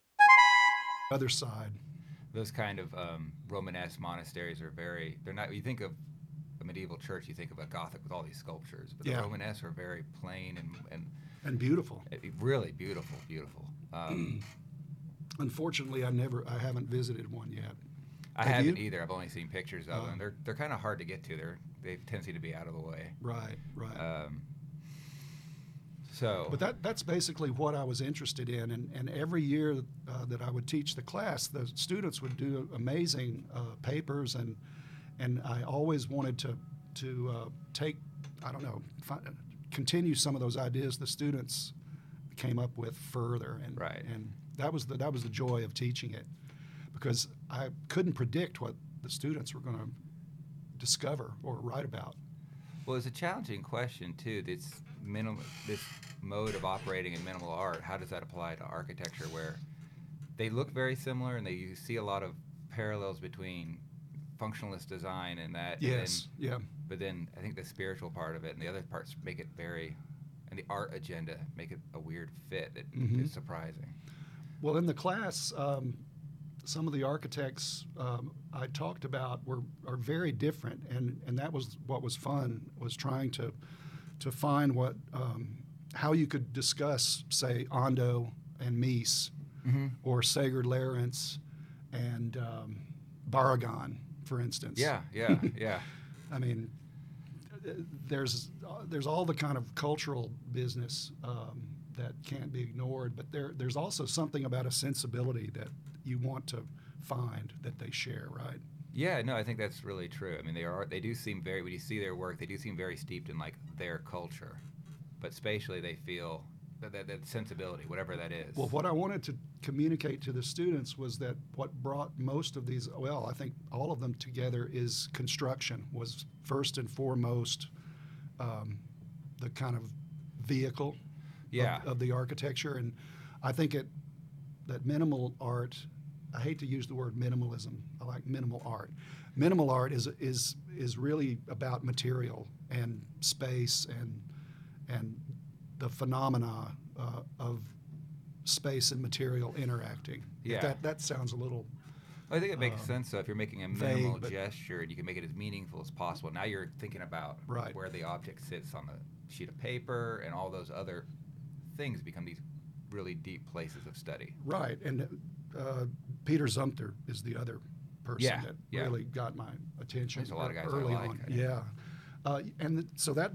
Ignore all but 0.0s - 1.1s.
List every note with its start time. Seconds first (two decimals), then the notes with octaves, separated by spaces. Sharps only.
0.20 G#5
0.29 C6
0.37 B5